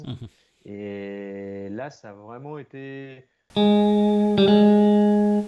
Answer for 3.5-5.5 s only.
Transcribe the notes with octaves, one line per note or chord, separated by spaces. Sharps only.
G#3
G3
G#3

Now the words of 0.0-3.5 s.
Hmm. Et là, ça a vraiment été